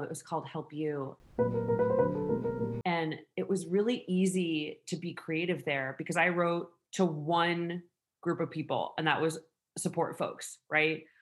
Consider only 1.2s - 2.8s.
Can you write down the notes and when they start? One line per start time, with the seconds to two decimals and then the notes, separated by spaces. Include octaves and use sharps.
1.38 A#2 B4
1.43 F#3
1.54 A#4
1.68 A2 F#3 A#4
1.79 B4
1.90 C5
1.99 D3 F#3 B4
2.15 A4
2.29 B2 G#3 A#4
2.44 A#4
2.59 A#2 G3 A#4